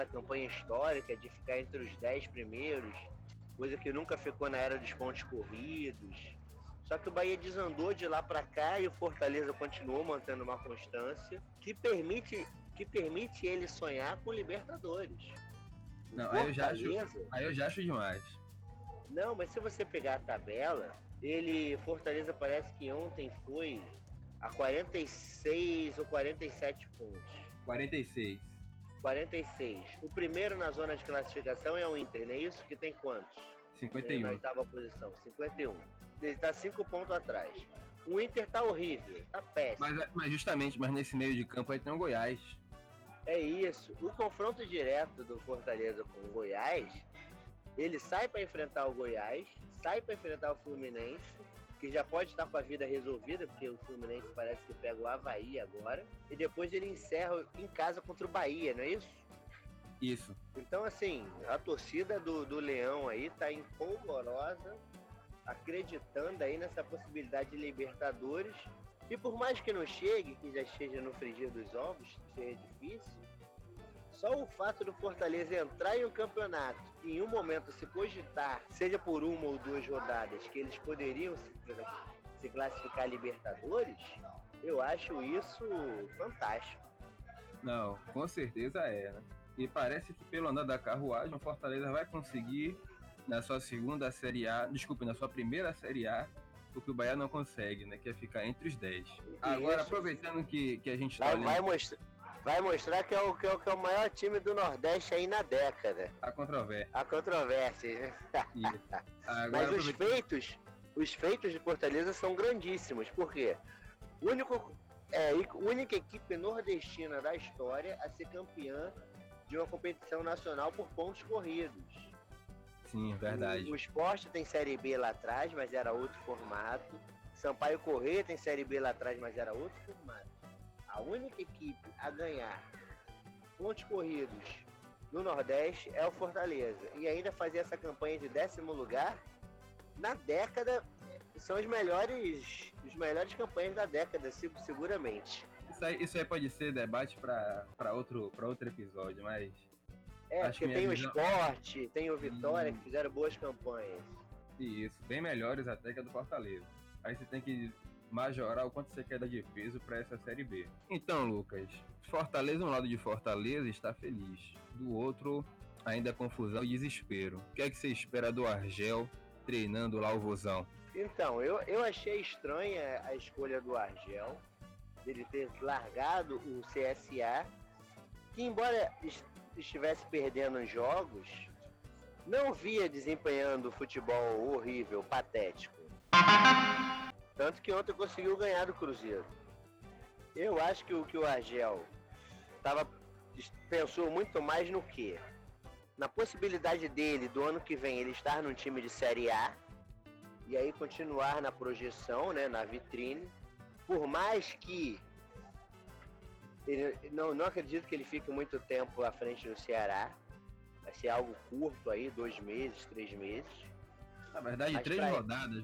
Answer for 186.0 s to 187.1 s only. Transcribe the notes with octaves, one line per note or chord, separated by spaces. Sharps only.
F3
G#3
C4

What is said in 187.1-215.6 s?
Tanto que ontem conseguiu ganhar do Cruzeiro. Eu acho que o que o Argel tava, pensou muito mais no que? Na possibilidade dele, do ano que vem, ele estar num time de Série A e aí continuar na projeção, né, na vitrine. Por mais que ele, não, não acredito que ele fique muito tempo à frente do Ceará. Vai ser algo curto aí, dois meses, três meses. Na verdade, Mas três rodadas.